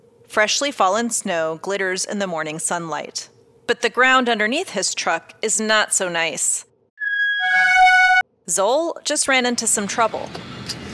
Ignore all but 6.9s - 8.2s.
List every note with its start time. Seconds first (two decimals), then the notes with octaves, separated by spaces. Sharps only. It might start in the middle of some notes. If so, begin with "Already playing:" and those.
7.00 G#6
7.39 F#5
7.86 F#6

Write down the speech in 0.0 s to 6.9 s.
Freshly fallen snow glitters in the morning sunlight. But the ground underneath his truck is not so nice.